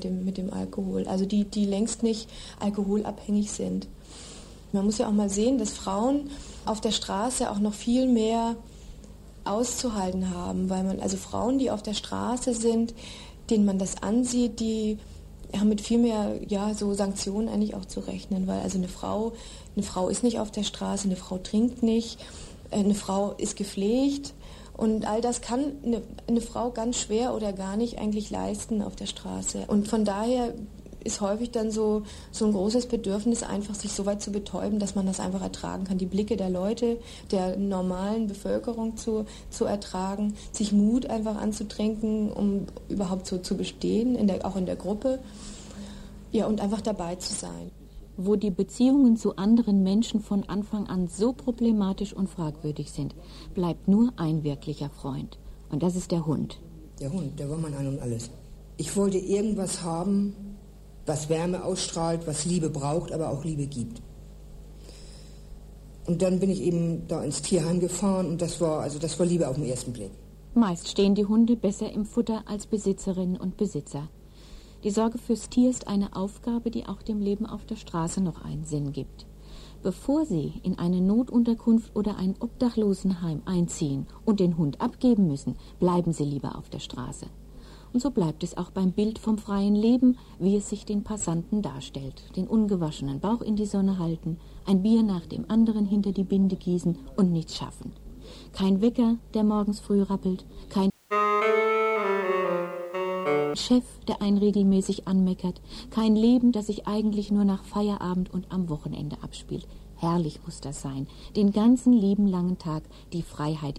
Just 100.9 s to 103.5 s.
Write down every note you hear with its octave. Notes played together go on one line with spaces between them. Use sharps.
G#3
A3
G#3
G3
F#3
F3
F#3
D3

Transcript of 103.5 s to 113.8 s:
Chef, der einen regelmäßig anmeckert, kein Leben, das sich eigentlich nur nach Feierabend und am Wochenende abspielt. Herrlich muss das sein, den ganzen lieben langen Tag die Freiheit